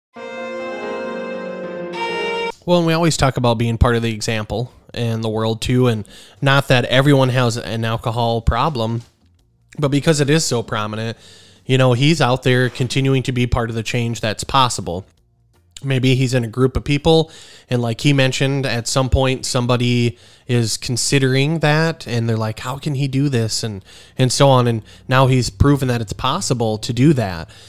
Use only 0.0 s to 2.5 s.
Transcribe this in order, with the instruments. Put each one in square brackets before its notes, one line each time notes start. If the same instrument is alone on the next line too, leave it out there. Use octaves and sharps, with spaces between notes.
[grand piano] A#3 [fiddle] C5
[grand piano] F4
C4
G#3
A#3
F#3
F#3
F3
[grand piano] F3 [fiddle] A#4
[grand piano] G#3
F#3